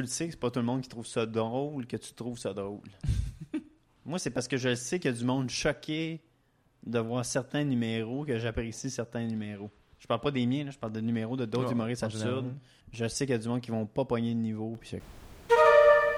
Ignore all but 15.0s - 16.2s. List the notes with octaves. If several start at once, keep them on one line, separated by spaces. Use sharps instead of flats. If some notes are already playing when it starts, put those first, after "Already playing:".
A#4
D#5
D5